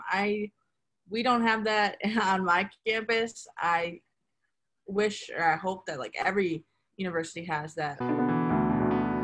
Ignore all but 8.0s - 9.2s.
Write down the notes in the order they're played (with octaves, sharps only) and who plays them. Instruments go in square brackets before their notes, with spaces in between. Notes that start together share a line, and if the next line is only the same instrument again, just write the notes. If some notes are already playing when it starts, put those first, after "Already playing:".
Already playing: [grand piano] B2 [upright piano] B3
[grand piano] D3
[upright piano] B3
[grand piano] E3
[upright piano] D2 [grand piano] D3
[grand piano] B2
[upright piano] D2
[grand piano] B3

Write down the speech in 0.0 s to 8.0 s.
I we don't have that on my campus. I wish or I hope that like every university has that.